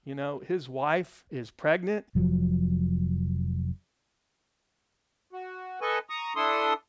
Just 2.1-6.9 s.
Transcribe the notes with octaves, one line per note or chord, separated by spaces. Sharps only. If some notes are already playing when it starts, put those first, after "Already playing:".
F1 F3 F#3
F#4
A4 B4 D#5 G#5 C#6
A#5 C#6 D#6
D4 E4 A4 C6 D#6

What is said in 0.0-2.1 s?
You know, his wife is pregnant.